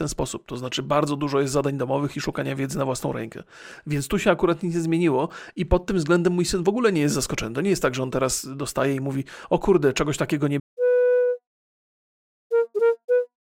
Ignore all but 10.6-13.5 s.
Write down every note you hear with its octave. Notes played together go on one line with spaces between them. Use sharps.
B4
A#4
G#4
A#4
B4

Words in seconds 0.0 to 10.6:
ten sposób. To znaczy bardzo dużo jest zadań domowych i szukania wiedzy na własną rękę. Więc tu się akurat nic nie zmieniło i pod tym względem mój syn w ogóle nie jest zaskoczony. To nie jest tak, że on teraz dostaje i mówi, o kurde, czegoś takiego nie